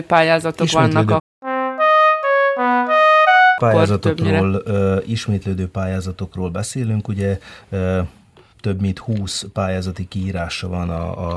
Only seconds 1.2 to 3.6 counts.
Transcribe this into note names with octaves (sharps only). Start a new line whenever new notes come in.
C4
D#5
C#5
B3
D#5
F#5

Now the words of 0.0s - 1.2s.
pályázatok ismétlődő vannak